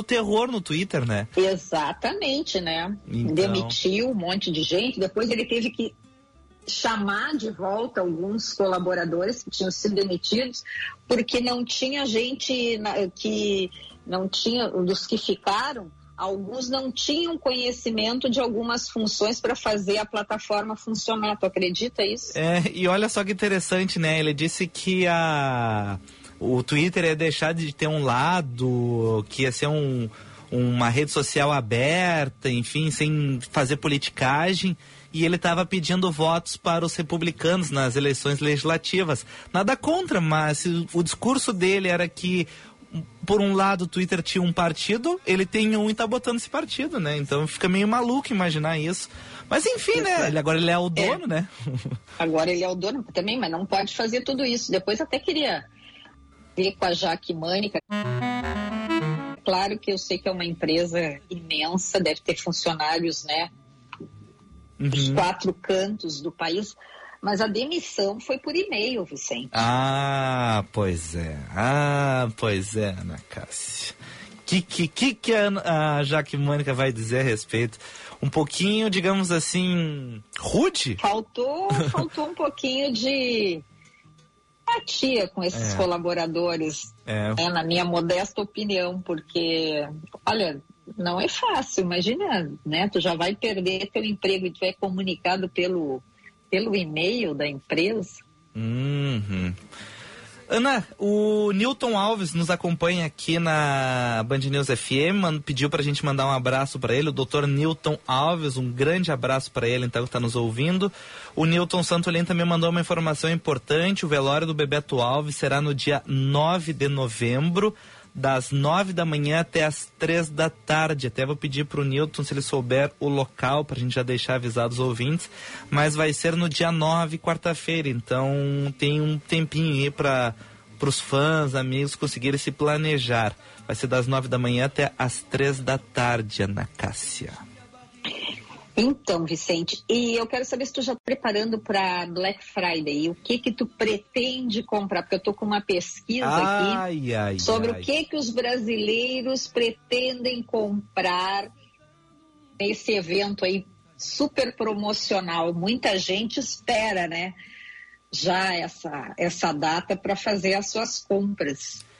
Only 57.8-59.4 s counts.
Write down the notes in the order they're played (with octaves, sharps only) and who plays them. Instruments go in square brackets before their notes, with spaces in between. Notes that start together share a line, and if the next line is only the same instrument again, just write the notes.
[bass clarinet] G#3
B2
B3
D#2
G#3
A3
E4
D#3
C#4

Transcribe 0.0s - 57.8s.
terror no Twitter, né? Exatamente, né? Então... Demitiu um monte de gente, depois ele teve que chamar de volta alguns colaboradores que tinham sido demitidos, porque não tinha gente que não tinha, dos que ficaram, alguns não tinham conhecimento de algumas funções para fazer a plataforma funcionar. Tu acredita isso? É, e olha só que interessante, né? Ele disse que a o Twitter ia deixar de ter um lado, que ia ser um, uma rede social aberta, enfim, sem fazer politicagem e ele estava pedindo votos para os republicanos nas eleições legislativas. Nada contra, mas o discurso dele era que por um lado o Twitter tinha um partido, ele tem um e tá botando esse partido, né? Então fica meio maluco imaginar isso. Mas enfim, né? Ele, agora ele é o é. dono, é. né? agora ele é o dono também, mas não pode fazer tudo isso. Depois até queria ver com a Jaque Mânica.